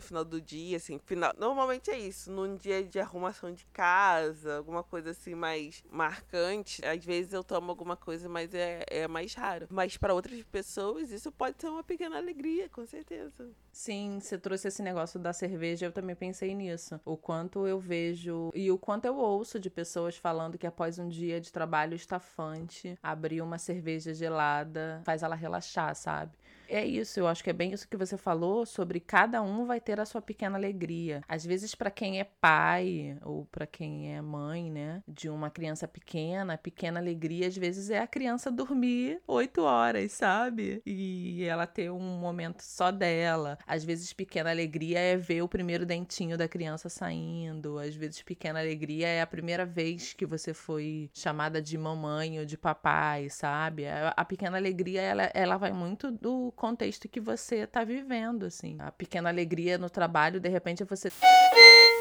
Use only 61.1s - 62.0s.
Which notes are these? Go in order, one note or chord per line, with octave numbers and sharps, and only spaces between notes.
F#5
A#4 C7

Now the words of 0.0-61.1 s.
final do dia, assim, final. Normalmente é isso, num dia de arrumação de casa, alguma coisa assim mais marcante. Às vezes eu tomo alguma coisa, mas é, é mais raro. Mas para outras pessoas, isso pode ser uma pequena alegria, com certeza. Sim, você trouxe esse negócio da cerveja, eu também pensei nisso. O quanto eu vejo e o quanto eu ouço de pessoas falando que após um dia de trabalho estafante, abrir uma cerveja gelada faz ela relaxar, sabe? É isso, eu acho que é bem isso que você falou sobre cada um vai ter a sua pequena alegria. Às vezes para quem é pai ou para quem é mãe, né, de uma criança pequena, a pequena alegria às vezes é a criança dormir oito horas, sabe? E ela ter um momento só dela. Às vezes pequena alegria é ver o primeiro dentinho da criança saindo. Às vezes pequena alegria é a primeira vez que você foi chamada de mamãe ou de papai, sabe? A pequena alegria ela, ela vai muito do contexto que você está vivendo, assim. A pequena alegria no trabalho, de repente, é você